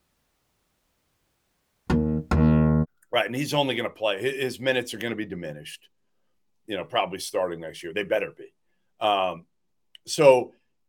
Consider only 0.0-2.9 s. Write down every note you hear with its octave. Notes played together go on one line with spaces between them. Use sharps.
D#2
D#2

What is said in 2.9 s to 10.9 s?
Right. And he's only going to play, his, his minutes are going to be diminished, you know, probably starting next year. They better be. Um, so